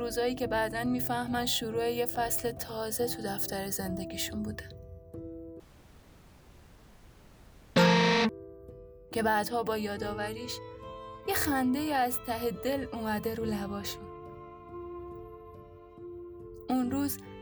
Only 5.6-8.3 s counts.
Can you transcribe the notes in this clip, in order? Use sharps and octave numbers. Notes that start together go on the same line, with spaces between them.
F3 A3 A#4 A5 G#6